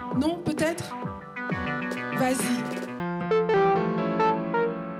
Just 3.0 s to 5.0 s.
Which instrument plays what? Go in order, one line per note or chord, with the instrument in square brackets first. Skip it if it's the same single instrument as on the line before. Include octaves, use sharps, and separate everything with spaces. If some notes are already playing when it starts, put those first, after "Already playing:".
Already playing: [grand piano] F3
F3
[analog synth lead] A4
A4
[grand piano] E3 G3 [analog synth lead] G4
[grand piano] F3 A3
C#4 E4
[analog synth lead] A4
A#4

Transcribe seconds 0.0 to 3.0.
Non, peut-être? Vas-y.